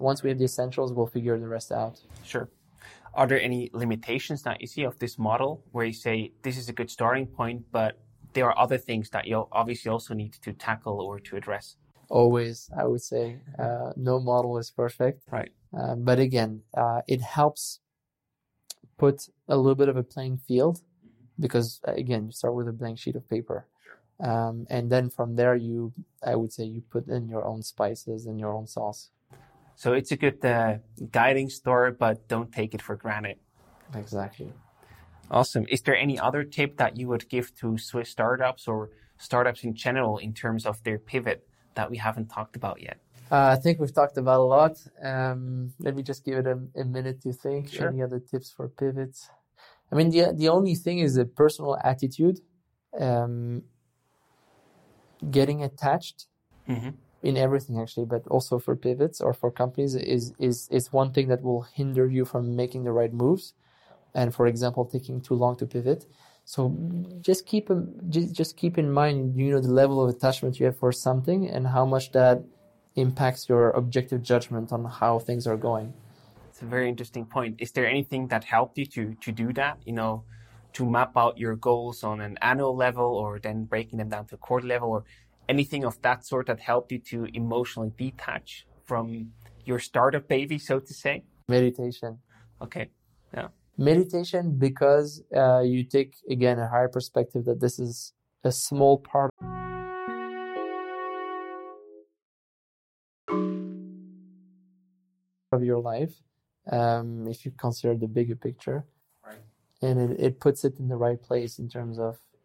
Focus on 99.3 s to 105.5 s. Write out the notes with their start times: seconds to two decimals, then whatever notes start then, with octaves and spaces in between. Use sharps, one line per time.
99.41 G#1 B2 F3 F#4
100.08 A#3 A#6
100.56 E4 G#4 C5
103.28 F#3 D#4 F4 G#4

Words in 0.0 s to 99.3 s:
Once we have the essentials, we'll figure the rest out. Sure. Are there any limitations that you see of this model where you say this is a good starting point, but there are other things that you obviously also need to tackle or to address? Always, I would say, uh, no model is perfect. Right. Uh, but again, uh, it helps put a little bit of a playing field because uh, again, you start with a blank sheet of paper. Um, and then from there, you, I would say you put in your own spices and your own sauce. So it's a good uh, guiding story, but don't take it for granted. Exactly. Awesome. Is there any other tip that you would give to Swiss startups or startups in general in terms of their pivot that we haven't talked about yet? Uh, I think we've talked about a lot. Um, let me just give it a, a minute to think. Sure. Any other tips for pivots? I mean, the the only thing is a personal attitude. Um, getting attached Mm-hmm. in everything actually, but also for pivots or for companies is is is one thing that will hinder you from making the right moves. And for example, taking too long to pivot. So just keep in- just just keep in mind, you know, the level of attachment you have for something and how much that impacts your objective judgment on how things are going. It's a very interesting point. Is there anything that helped you to to do that? You know, to map out your goals on an annual level, or then breaking them down to a quarter level, or anything of that sort that helped you to emotionally detach from your startup baby, so to say? Meditation. Okay. Yeah. meditation because uh, you take again a higher perspective that this is a small part